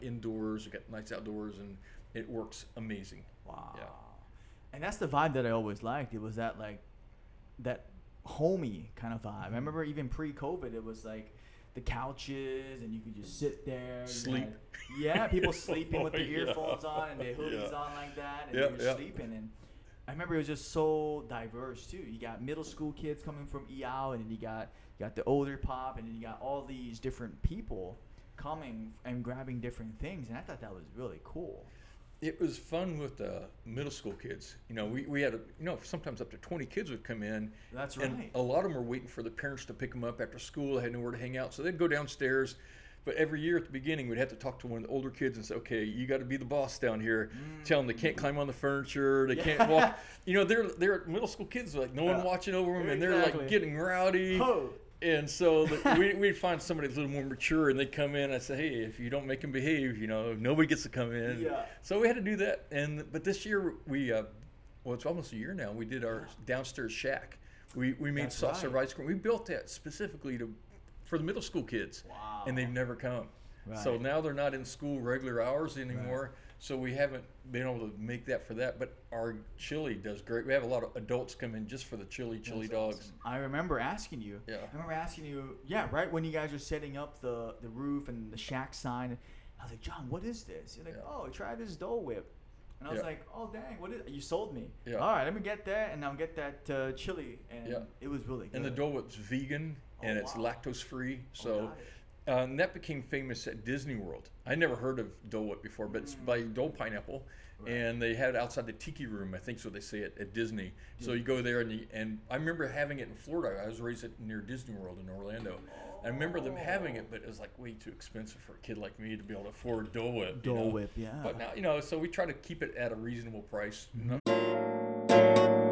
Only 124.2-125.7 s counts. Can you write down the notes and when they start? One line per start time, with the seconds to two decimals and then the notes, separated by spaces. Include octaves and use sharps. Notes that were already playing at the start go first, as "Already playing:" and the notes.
124.26 A2 F#3 A#3 D4 F4
125.09 A2 F#3 A#3 D4 F4
125.36 F#4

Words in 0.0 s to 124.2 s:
indoors, you got nice outdoors, and it works amazing. Wow. Yeah. And that's the vibe that I always liked. It was that like that homey kind of vibe. I remember even pre-COVID, it was like the couches and you could just sit there. Sleep. had- yeah, people sleeping with their the yeah. earphones on and their hoodies Yeah. on like that, and Yeah, you're yeah. sleeping. And I remember it was just so diverse too. You got middle school kids coming from EAL, and then you got you got the older pop, and then you got all these different people coming and grabbing different things. And I thought that was really cool. It was fun with the middle school kids. You know, we, we had, a, you know, sometimes up to 20 kids would come in. That's right. and a lot of them were waiting for the parents to pick them up after school. They had nowhere to hang out. So they'd go downstairs. But every year at the beginning, we'd have to talk to one of the older kids and say, okay, you got to be the boss down here. Mm. Tell them they can't climb on the furniture. They can't walk. You know, they're, they're middle school kids, like no one Yeah. watching over them. And they're like getting rowdy. And so the, we, we'd find somebody a little more mature, and they'd come in. and I'd say, "Hey, if you don't make them behave, you know, nobody gets to come in." Yeah. So we had to do that. And but this year we, uh, well, it's almost a year now. We did our downstairs shack. We we made That's serve right. ice cream. We built that specifically to for the middle school kids, Wow. and they've never come. right. So now they're not in school regular hours anymore. So we haven't been able to make that for that. But our chili does great. We have a lot of adults come in just for the chili chili That's dogs. awesome. I remember asking you. Yeah. I remember asking you. Yeah, right when you guys were setting up the the roof and the shack sign. I was like, John, what is this? You're like, Yeah. oh, try this Dole Whip. And I was Yeah. like, oh dang, what is? You sold me. Yeah. All right, let me get that, and I'll get that uh, chili, and Yeah. it was really good. And the Dole Whip's vegan and Oh, it's lactose free. Oh, So it. Uh, and that became famous at Disney World. I never heard of Dole Whip before, but it's by Dole Pineapple. Right. And they had it outside the Tiki Room, I think what they say it at Disney. So you go there and you, and I remember having it in Florida. I was raised near Disney World in Orlando. I remember them having it, but it was like way too expensive for a kid like me to be able to afford Dole Whip. you Dole know? Whip, yeah. But now you know, so we try to keep it at a reasonable price, not